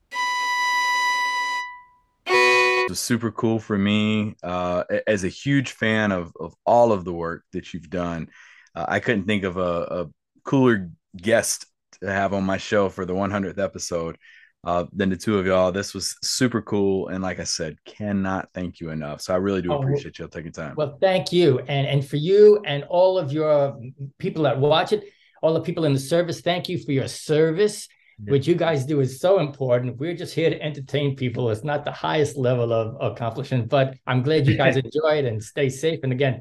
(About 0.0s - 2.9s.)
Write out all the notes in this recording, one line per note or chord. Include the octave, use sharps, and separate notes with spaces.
B5
F#4 B4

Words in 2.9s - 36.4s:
was super cool for me. Uh, as a huge fan of of all of the work that you've done, uh, I couldn't think of a, a, cooler guest to have on my show for the 100th episode uh, than the two of y'all. This was super cool, and like I said, cannot thank you enough. So I really do oh, appreciate y'all taking time. Well, thank you, and and for you and all of your people that watch it, all the people in the service. Thank you for your service yeah. what you guys do is so important. We're just here to entertain people. It's not the highest level of accomplishment, but I'm glad you guys enjoy it and stay safe. And again,